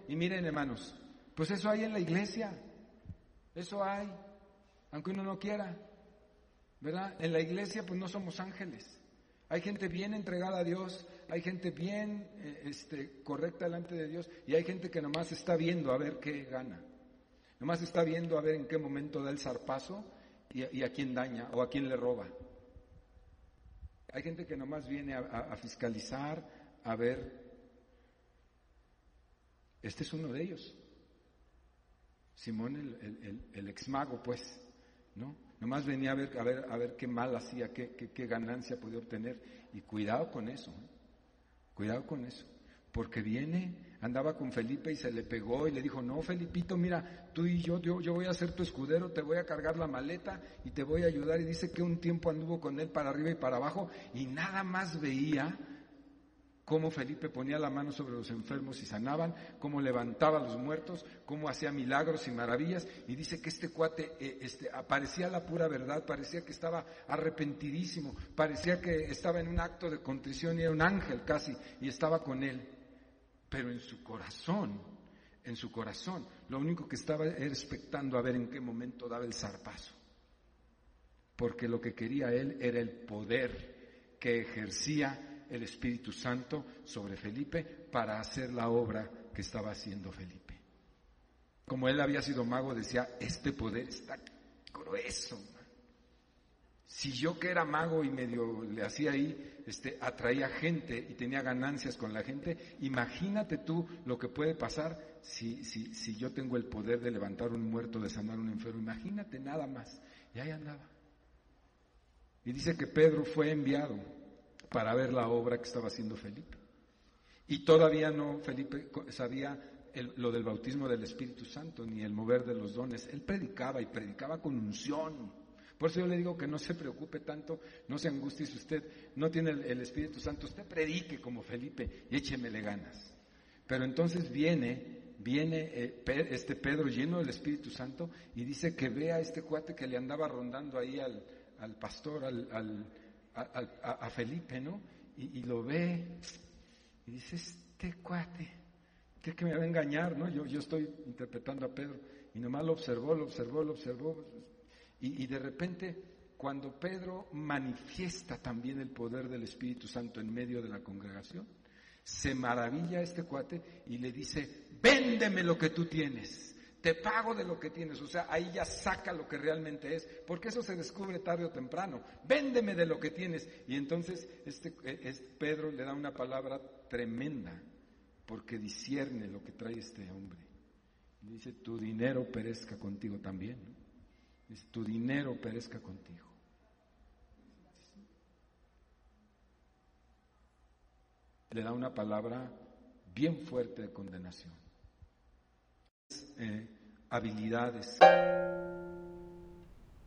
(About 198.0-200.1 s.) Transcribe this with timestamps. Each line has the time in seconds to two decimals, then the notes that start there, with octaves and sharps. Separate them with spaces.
198.01 F3 C5 C#5 D#5 G5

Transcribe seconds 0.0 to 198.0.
y miren hermanos, pues eso hay en la iglesia, eso hay, aunque uno no quiera, ¿verdad? En la iglesia pues no somos ángeles. Hay gente bien entregada a Dios, hay gente bien eh, este, correcta delante de Dios y hay gente que nomás está viendo a ver qué gana. Nomás está viendo a ver en qué momento da el zarpazo y, a quién daña o a quién le roba. Hay gente que nomás viene a, fiscalizar, a ver. Este es uno de ellos. Simón, el, el, el ex mago, pues, ¿no? Nomás venía a ver, a ver, a ver qué mal hacía, qué, qué, ganancia podía obtener. Y cuidado con eso, ¿eh? cuidado con eso. Porque viene, andaba con Felipe y se le pegó y le dijo, no, Felipito, mira, tú y yo, yo, yo voy a ser tu escudero, te voy a cargar la maleta y te voy a ayudar. Y dice que un tiempo anduvo con él para arriba y para abajo y nada más veía cómo Felipe ponía la mano sobre los enfermos y sanaban, cómo levantaba a los muertos, cómo hacía milagros y maravillas, y dice que este cuate eh, este, aparecía la pura verdad, parecía que estaba arrepentidísimo, parecía que estaba en un acto de contrición y era un ángel casi, y estaba con él. Pero en su corazón, en su corazón, lo único que estaba era expectando a ver en qué momento daba el zarpazo. Porque lo que quería él era el poder que ejercía el Espíritu Santo sobre Felipe para hacer la obra que estaba haciendo Felipe. Como él había sido mago, decía, este poder está grueso. Si yo que era mago y medio le hacía ahí, este, atraía gente y tenía ganancias con la gente, imagínate tú lo que puede pasar si, si, si yo tengo el poder de levantar un muerto, de sanar un enfermo. Imagínate nada más. Y ahí andaba. Y dice que Pedro fue enviado para ver la obra que estaba haciendo Felipe. Y todavía no Felipe sabía lo del bautismo del Espíritu Santo ni el mover de los dones. Él predicaba y predicaba con unción. Por eso yo le digo que no se preocupe tanto, no se angustie si usted no tiene el, Espíritu Santo, usted predique como Felipe y échemele ganas. Pero entonces viene, viene eh, este Pedro lleno del Espíritu Santo y dice que ve a este cuate que le andaba rondando ahí al, al pastor, al, a, Felipe, ¿no? Y, lo ve y dice, este cuate, ¿qué que me va a engañar, no? Yo, yo estoy interpretando a Pedro y nomás lo observó, lo observó, lo observó. Y, y de repente, cuando Pedro manifiesta también el poder del Espíritu Santo en medio de la congregación, se maravilla este cuate y le dice, véndeme lo que tú tienes te pago de lo que tienes. O sea, ahí ya saca lo que realmente es, porque eso se descubre tarde o temprano. Véndeme de lo que tienes. Y entonces este, es, Pedro le da una palabra tremenda, porque discierne lo que trae este hombre. dice, tu dinero perezca contigo también. Dice, tu dinero perezca contigo. Le da una palabra bien fuerte de condenación. Eh, habilidades